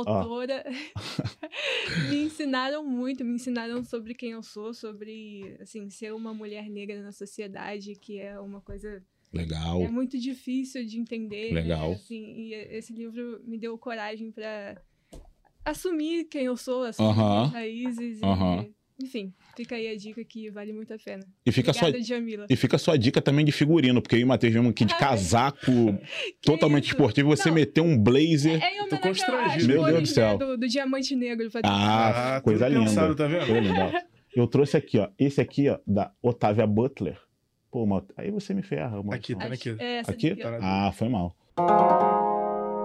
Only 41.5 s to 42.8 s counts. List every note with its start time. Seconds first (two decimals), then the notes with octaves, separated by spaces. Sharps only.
41.57 F3
41.68 G#3
41.79 F#3
41.89 D#4
42.00 G#3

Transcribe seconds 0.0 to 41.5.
autora, me ensinaram muito, me ensinaram sobre quem eu sou, sobre, assim, ser uma mulher negra na sociedade, que é uma coisa Legal. é muito difícil de entender. Legal. Né? Assim, e esse livro me deu coragem pra assumir quem eu sou, assumir Aham. minhas raízes. Aham. E, enfim, fica aí a dica que vale muito a pena. E fica, sua, Obrigada, Jamila. e fica a sua dica também de figurino, porque eu e o Matheus vimos aqui de Ai. casaco Que totalmente isso? esportivo. Você Não. meteu um blazer. É em homenagem constrangido. Meu Deus do céu. do, do diamante negro. pra- Ah, Ah, coisa tudo linda. pensado, tá vendo? Coisa linda, ó. Eu trouxe aqui, ó. Esse aqui, ó, da Otávia Butler. Pô, uma... aí você me ferra. Uma... Aqui, tá aqui. é, essa Aqui? Tá Ah, foi mal.